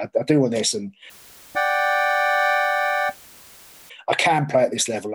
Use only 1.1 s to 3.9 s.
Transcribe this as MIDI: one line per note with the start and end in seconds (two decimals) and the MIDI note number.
1.56 3.08 74
1.56 3.08 78
1.56 3.08 79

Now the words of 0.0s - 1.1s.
I, I, do want this, and